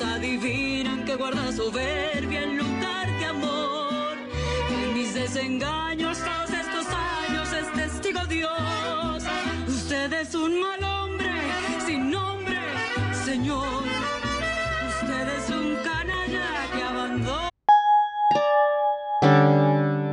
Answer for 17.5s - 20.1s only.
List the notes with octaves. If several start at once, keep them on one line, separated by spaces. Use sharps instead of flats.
G#5
D5 A#5
D3 G3 C#4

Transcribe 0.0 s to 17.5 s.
adivinan que guarda soberbia en lugar de amor. En mis desengaños todos estos años es testigo Dios. Usted es un mal hombre sin nombre, Señor.